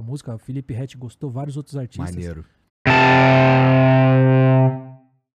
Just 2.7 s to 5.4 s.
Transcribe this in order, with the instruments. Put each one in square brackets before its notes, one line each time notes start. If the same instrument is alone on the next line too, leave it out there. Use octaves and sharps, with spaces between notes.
[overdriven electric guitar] C3 A5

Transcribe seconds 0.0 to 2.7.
música. O Felipe Rett gostou, vários outros artistas. Maneiro.